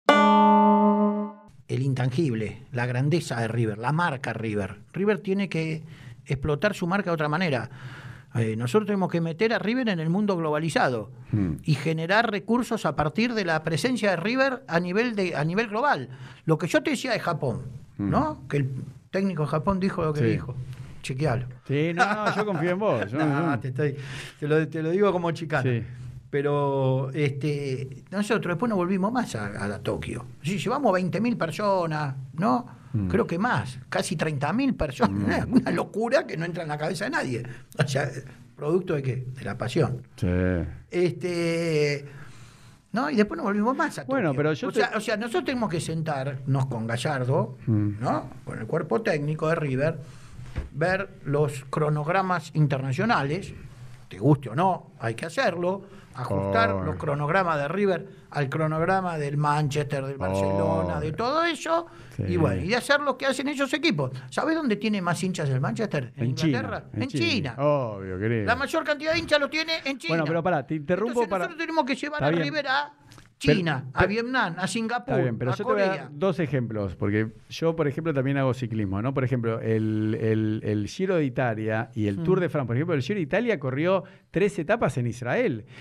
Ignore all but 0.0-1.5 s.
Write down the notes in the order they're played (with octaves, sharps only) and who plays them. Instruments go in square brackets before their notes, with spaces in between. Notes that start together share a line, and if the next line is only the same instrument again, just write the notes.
[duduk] G#3 [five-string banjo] D4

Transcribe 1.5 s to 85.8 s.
el intangible, la grandeza de River, la marca River. River tiene que explotar su marca de otra manera. Eh, nosotros tenemos que meter a River en el mundo globalizado Hmm. y generar recursos a partir de la presencia de River a nivel de a nivel global. Lo que yo te decía de Japón, ¿no? Que el técnico de Japón dijo lo que Hmm. Sí. dijo. Chequealo. Sí, no, no, yo confío en vos. yo- No, yo- te, estoy- te lo, te lo digo como chicano. Sí. Pero este, nosotros después no volvimos más a, a Tokio. Sí, llevamos 20.000 personas, ¿no? Mm. Creo que más, casi 30.000 personas. Una locura que no entra en la cabeza de nadie. O sea, ¿producto de qué? De la pasión. Sí. Este. ¿No? Y después no volvimos más a Tokio. Bueno, pero yo o, te- sea, o sea, nosotros tenemos que sentarnos con Gallardo, Mm. ¿no? Con el cuerpo técnico de River, ver los cronogramas internacionales, te guste o no, hay que hacerlo, ajustar Oh. los cronogramas de River al cronograma del Manchester, del Barcelona, Oh. de todo eso, Sí. y bueno, y de hacer lo que hacen esos equipos. ¿Sabés dónde tiene más hinchas el Manchester? En China. Inglaterra. En, China. Obvio, querido. La mayor cantidad de hinchas lo tiene en China. Bueno, pero pará, te interrumpo Entonces para- Nosotros tenemos que llevar a. River a Pero- China, a Vietnam, a Singapur, Está bien, pero a yo te voy a dar dos ejemplos, porque yo, por ejemplo, también hago ciclismo, ¿no? Por ejemplo, el, el- el Giro de Italia y el Mm. Tour de Francia. Por ejemplo, el Giro de Italia corrió tres etapas en Israel.